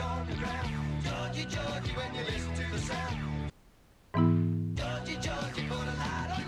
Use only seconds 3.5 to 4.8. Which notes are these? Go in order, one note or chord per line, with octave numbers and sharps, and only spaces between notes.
G#2 E3 B3 E4